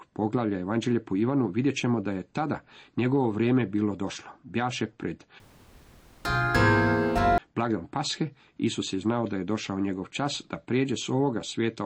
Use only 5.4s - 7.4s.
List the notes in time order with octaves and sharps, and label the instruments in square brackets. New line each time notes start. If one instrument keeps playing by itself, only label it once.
[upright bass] B2 D3 [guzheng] F4 G#4 G5
[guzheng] E2 C5 [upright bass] G#2 F3 [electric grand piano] A#3 G#6
[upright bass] F#1 D3 [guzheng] F#3 E4 F4 [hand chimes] F5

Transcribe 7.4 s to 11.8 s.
blagdom Pashe, Isus je znao da je došao njegov čas da prijeđe s ovoga svijeta